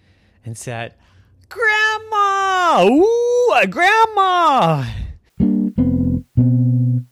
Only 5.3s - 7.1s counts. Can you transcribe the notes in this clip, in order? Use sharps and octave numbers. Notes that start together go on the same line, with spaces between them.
G3 A#3 D4
F1 B3 C4
B2 B3 C4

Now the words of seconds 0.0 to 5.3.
and said, Grandma! Ooh, Grandma!